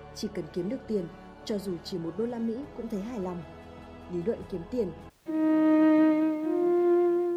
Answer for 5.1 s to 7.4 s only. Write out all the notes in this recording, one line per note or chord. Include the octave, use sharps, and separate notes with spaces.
D#4
F4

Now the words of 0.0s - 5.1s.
Chỉ cần kiếm được tiền, cho dù chỉ một đô la Mỹ cũng thấy hài lòng. Lý luận kiếm tiền,